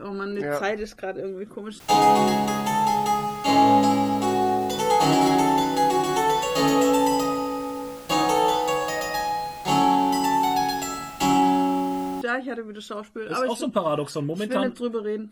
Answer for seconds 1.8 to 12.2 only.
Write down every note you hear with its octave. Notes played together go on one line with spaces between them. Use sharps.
C#3 G#3 B3 D#4 G#4
G#4
F#4
G#4
G#4
A4
G#4
G#4
A2 E3 G#3 C#4
E4
F#4
B4
A4
G#4
D#3 F#3 C#4 E4 F#4
E4
F#4
G#4
A4
B4
G#4
F#4
F#4
A4
B4
C#5
E3 A3 C#4 D#5
D#5
E5
A5
B5
D#5
E3 B3 D#4 C#5
A4
B4
C#5
D#5
D#5
G#5
F#3 A3 C#4 E4
B5
A5
F#5
G#5
G#5
E5
F#3 C#4 E4 E5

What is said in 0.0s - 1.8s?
Oh Mann, die Ja. Zeit ist gerade irgendwie komisch.